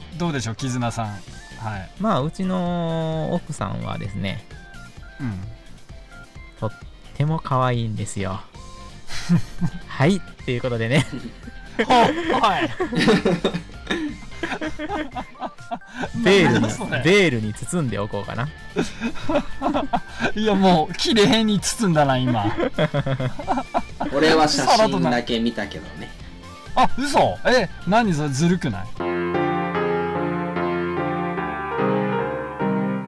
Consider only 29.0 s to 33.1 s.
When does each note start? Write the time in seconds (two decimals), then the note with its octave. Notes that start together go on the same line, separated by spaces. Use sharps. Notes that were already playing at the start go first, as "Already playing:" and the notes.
Already playing: F2 F4
29.34 D3 F3 G4
29.74 F2 G#4
30.15 D3 F3
30.56 F2 F4
30.97 D3 F3 G4
31.37 D2 G4
31.71 A#4
31.78 C3 D#3 G3 C4 G#4
32.12 A#4
32.18 D2 C5
32.60 C3 D#3 G3 C4 A#4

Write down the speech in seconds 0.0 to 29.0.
どうでしょう絆さんはいまあ、うちの奥さんはですね、うんとっても可愛いんですよ。はい。ということでね、はいベールにベールに包んでおこうかな。いやもう綺麗に包んだな今俺は写真だけ見たけどね。あ嘘え何それずるくない？